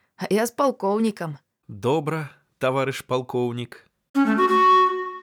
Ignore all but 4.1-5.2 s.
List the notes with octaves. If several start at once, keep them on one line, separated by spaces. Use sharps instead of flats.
C#4
A3
F#4
F#4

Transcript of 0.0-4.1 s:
а я з палкоўнікам. Добра, таварыш палкоўнік.